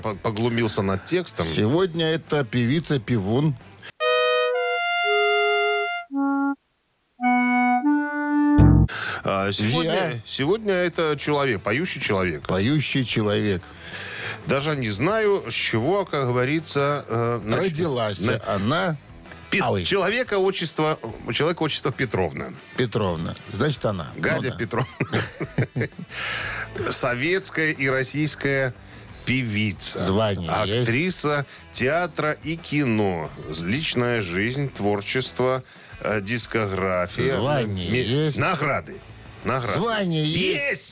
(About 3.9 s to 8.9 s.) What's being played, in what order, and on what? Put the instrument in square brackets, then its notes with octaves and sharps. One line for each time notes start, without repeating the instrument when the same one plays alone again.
[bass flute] B4 [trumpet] D#5
[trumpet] F5
[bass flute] G#4
C#4
[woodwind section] B3 F#5
D4
[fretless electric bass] C2 A2 D#3